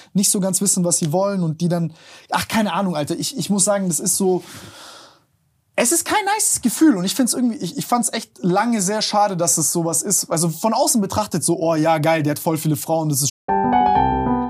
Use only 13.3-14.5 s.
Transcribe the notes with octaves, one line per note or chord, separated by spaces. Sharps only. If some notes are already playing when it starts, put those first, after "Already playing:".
G3 G5 A5
B3
F#5 G#5
G3
G#5
C2 G5 A5
C2
B3